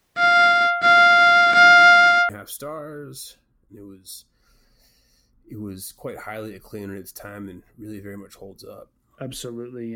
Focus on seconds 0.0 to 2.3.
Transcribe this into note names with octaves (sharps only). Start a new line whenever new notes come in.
F5
F5
F5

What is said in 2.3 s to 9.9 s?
a half stars. And it was it was quite highly acclaimed at its time and really very much holds up. Absolutely.